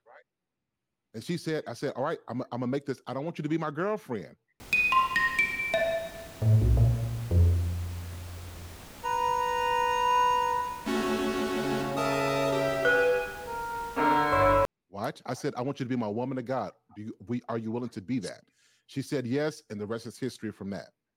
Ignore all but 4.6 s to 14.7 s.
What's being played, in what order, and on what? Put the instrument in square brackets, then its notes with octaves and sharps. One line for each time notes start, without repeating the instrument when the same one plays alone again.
[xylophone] D#7
C6
A#6
D7
E5
[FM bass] A2
B1
A#2
F2
[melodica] B4 A#5
[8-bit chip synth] A3 C#4 F#4
[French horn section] C#3
[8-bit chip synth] A#4 A5 D#6 [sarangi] E5
[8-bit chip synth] G4
[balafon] B4 [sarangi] G#5
[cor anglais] A#4
[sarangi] D3 [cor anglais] A#4
[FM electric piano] G1 C#5 C6 [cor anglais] E4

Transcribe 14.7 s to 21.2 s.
Watch. I said, I want you to be my woman of God. Do you, we, are you willing to be that? She said yes, and the rest is history from that.